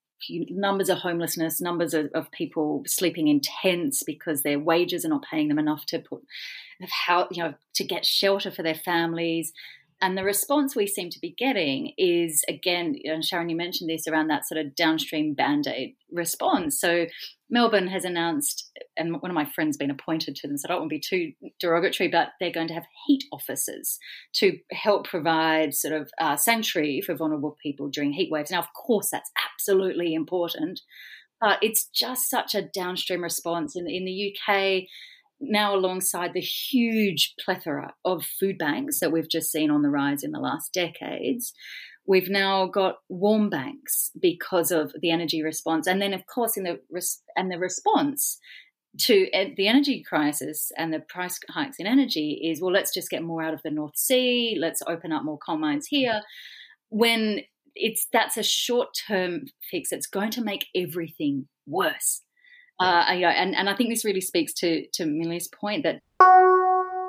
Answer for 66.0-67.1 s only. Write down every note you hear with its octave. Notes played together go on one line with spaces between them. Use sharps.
F#4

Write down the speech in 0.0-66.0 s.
numbers of homelessness, numbers of, of, people sleeping in tents because their wages are not paying them enough to put how you know to get shelter for their families. And the response we seem to be getting is again, and Sharon, you mentioned this around that sort of downstream band aid response. So Melbourne has announced, and one of my friends been appointed to them, so I don't want to be too derogatory, but they're going to have heat officers to help provide sort of uh, sanctuary for vulnerable people during heat waves. Now, of course, that's absolutely important, but it's just such a downstream response. In, in the UK, now alongside the huge plethora of food banks that we've just seen on the rise in the last decades, we've now got warm banks because of the energy response, and then of course in the res- and the response to the energy crisis and the price hikes in energy is well, let's just get more out of the North Sea, let's open up more coal mines here. When it's that's a short term fix, it's going to make everything worse. Uh, you know, and, and I think this really speaks to to Millie's point that